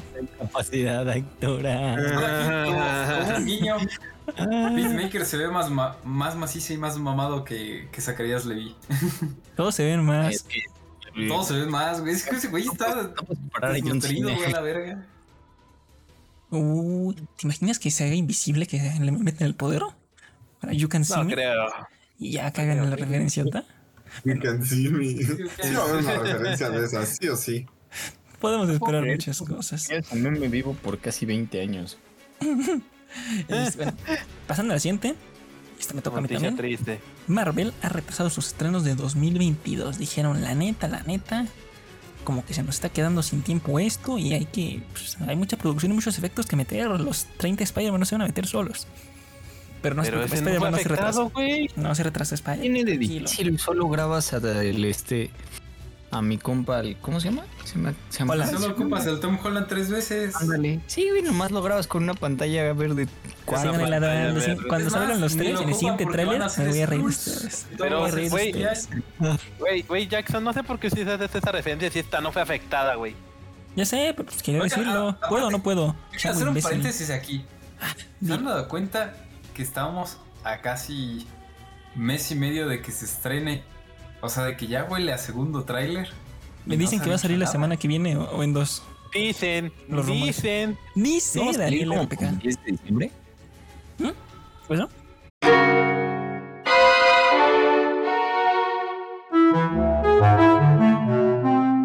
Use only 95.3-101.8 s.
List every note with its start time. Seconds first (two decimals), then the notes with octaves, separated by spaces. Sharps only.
95.42 G2 C#3 F#4 A#4
96.66 C5 F5 B5 D#6 F#6 C7
97.35 D4 F#4 A4 D5
98.04 F#4 A#4
99.33 E4
99.53 E3
99.72 D2
100.03 G#4
100.20 G#2
100.37 E4
100.60 D3
100.79 A3
101.05 B2
101.42 C4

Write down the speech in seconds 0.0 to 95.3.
Capacidad actoral. Guiño. Peacemaker se ve más, ma- más macizo y más mamado que, que Zacarías Levy. Todos se ven más. Todos se ven más, güey. Es que ese güey está Vamos a comparar a John desnutrido, Cena. güey, a la verga. Uh, ¿Te imaginas que se haga invisible, que le meten el poder? Para You Can See No Me? creo. Y ya cagan en la referencia, ¿tá? You can see me. Sí, va a haber una referencia de esas, sí o sí. Podemos esperar muchas cosas. También me vivo por casi 20 años. Es- bueno, pasando a la siguiente. Esta me toca a mí también. triste. Marvel ha retrasado sus estrenos de 2022. Dijeron, la neta, la neta, como que se nos está quedando sin tiempo esto y hay que. pues, hay mucha producción y muchos efectos que meter. Los 30 Spider-Man no se van a meter solos. Pero no se Pero ese no no se retrasa. No se retrasa Spider-Man. Tiene de tranquilo. difícil, solo grabas a el este a mi compa, el- ¿cómo se llama? Se llama, se llama Hola. Solo ocupas el Tom Holland tres veces. Ándale. Sí, güey, nomás lo grabas con una pantalla verde. Cuando, pantalla verde. salgan más, los tres lo en el siguiente tráiler, me voy a reír Pero, güey. Güey, güey, Jackson, no sé por qué si haces esa referencia si esta no fue afectada, güey. Ya sé, pero pues quería Oiga, decirlo. ah, ¿Puedo o no puedo? Quiero hacer un imbécil. paréntesis aquí. ¿Se han dado cuenta que estábamos a casi mes y medio de que se estrene? O sea, de que ya huele a segundo tráiler. Me no dicen que va a salir la semana que viene o, o en dos. Dicen, Los dicen. Dice ¿No va a salir Daniel el 10 de diciembre? ¿Pues no?